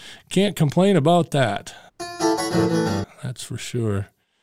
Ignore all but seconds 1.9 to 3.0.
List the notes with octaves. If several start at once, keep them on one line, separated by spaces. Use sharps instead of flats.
F4
E4 F4 G4 A4
C#5 F#5 B5 C#6
F#2 A2 D3 F3 F#3
E3 A3
G2 C#3 G3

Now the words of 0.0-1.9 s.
can't complain about that.